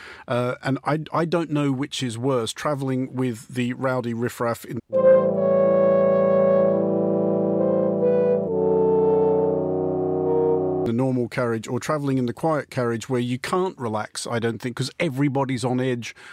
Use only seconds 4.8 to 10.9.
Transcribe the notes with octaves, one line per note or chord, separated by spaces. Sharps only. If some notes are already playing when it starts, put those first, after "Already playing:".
A2 E3 G3 C5
C#5
C5
B4
F#2 D#3 F#3 A4
A#4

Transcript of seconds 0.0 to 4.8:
Uh, and I, I don't know which is worse travelling with the rowdy riffraff in